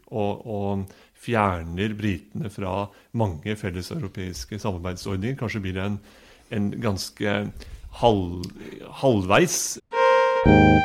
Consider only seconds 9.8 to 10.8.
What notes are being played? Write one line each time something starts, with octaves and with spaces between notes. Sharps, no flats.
A#4 C5
D#2 G#2 G5